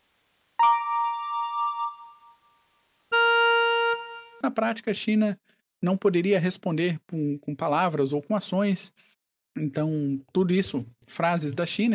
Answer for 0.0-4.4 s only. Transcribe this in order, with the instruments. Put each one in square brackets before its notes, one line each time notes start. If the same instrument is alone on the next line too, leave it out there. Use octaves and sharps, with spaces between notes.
[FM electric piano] A#5 D6
[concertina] A#4 F6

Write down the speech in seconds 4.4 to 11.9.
na prática a China não poderia responder com, com palavras ou com ações. Então, tudo isso, frases da China.